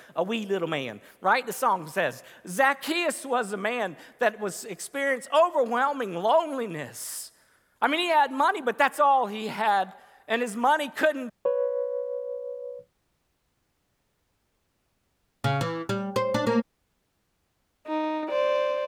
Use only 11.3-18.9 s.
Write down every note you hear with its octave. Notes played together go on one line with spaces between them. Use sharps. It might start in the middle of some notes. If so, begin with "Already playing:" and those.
B4 C#5
C#3
E3
G3
C5
D4
A#3
D#4
C5 D5